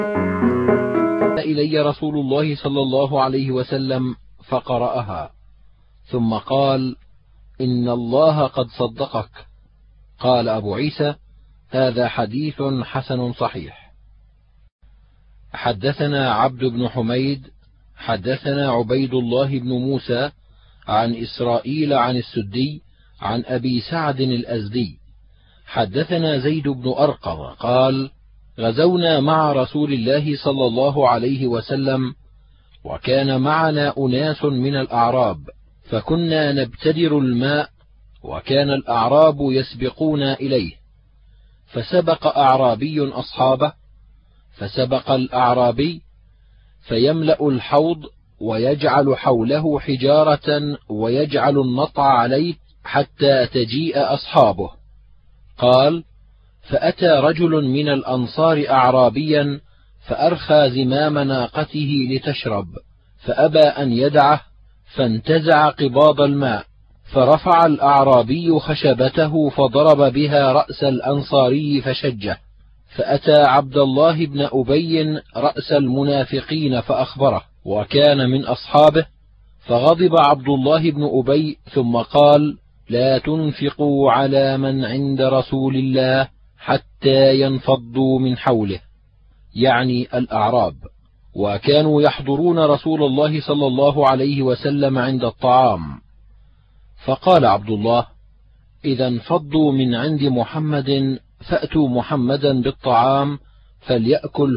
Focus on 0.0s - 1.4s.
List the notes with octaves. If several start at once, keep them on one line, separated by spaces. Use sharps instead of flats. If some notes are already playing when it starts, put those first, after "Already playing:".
Already playing: G#3
F#2
B2
G#3
E4
G#3